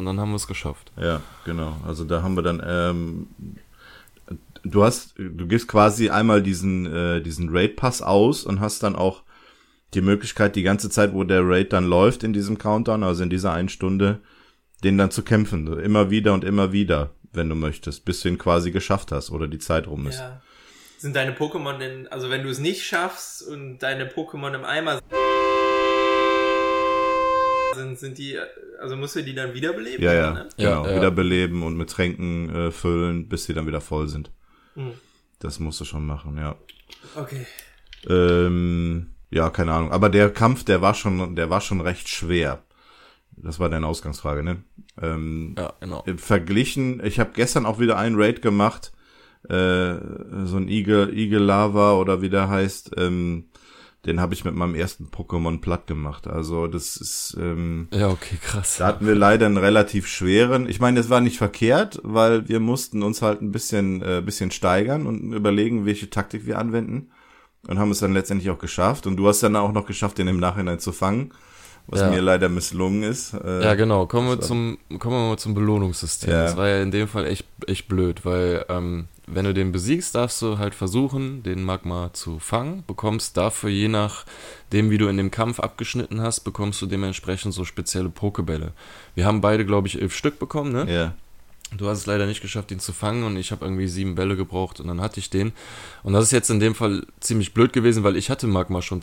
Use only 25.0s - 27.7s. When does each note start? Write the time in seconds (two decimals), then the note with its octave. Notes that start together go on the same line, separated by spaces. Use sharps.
25.13 E4 G4 C5